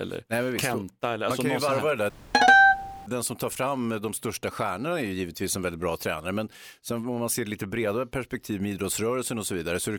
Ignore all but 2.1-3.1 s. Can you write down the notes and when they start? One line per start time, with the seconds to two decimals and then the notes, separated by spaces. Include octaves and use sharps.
2.35 G#5
2.41 F#5
2.48 G5